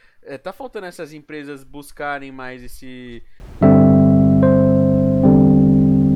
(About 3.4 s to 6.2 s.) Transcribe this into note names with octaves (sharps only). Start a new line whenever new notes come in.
G2 D3 G3 C4 E5
C5
E2 D3 G3 C4